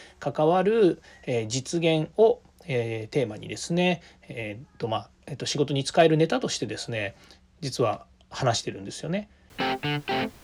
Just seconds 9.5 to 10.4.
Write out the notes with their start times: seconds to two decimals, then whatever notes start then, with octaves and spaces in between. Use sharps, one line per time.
9.60 A3 C4 G4
9.84 D3
10.09 A3 C4 G4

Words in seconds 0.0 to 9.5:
関わる、え実現を、えテーマにですね、えーとまあえー、と仕事に使えるネタとしてですね実は話してるんですよね。